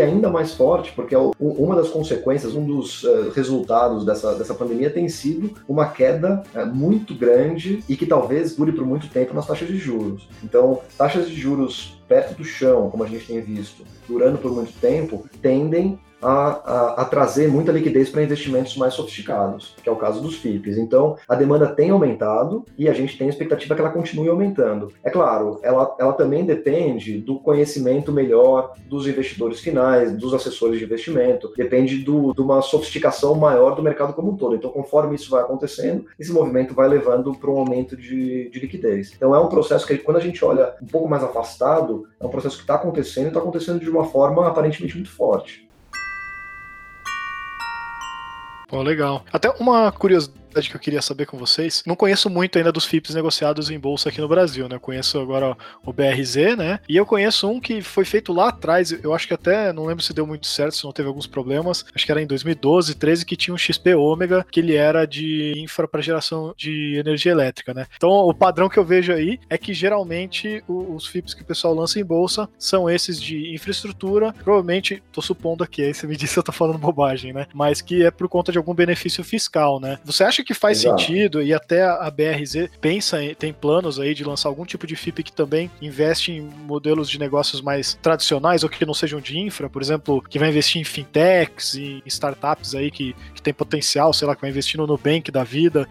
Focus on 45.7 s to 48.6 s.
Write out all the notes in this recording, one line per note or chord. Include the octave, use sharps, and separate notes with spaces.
D6 G6 B6 E7
C#6 D6 F#6 A#6 D7 F7
A#5 F6 A#6
C6 F7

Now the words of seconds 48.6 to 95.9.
Pô, legal. Até uma curiosidade que eu queria saber com vocês. Não conheço muito ainda dos FIPS negociados em bolsa aqui no Brasil, né? Eu conheço agora o BRZ, né? E eu conheço um que foi feito lá atrás, eu acho que até, não lembro se deu muito certo, se não teve alguns problemas, acho que era em 2012, 13, que tinha um XP Ômega, que ele era de infra para geração de energia elétrica, né? Então, o padrão que eu vejo aí é que geralmente os FIPS que o pessoal lança em bolsa são esses de infraestrutura, provavelmente, tô supondo aqui, aí você me disse que eu tô falando bobagem, né? Mas que é por conta de algum benefício fiscal, né? Você acha que faz Exato. sentido e até a BRZ pensa em, tem planos aí de lançar algum tipo de FIP que também investe em modelos de negócios mais tradicionais ou que não sejam de infra, por exemplo, que vai investir em fintechs e startups aí que, que tem potencial, sei lá, que vai investir no Nubank da vida.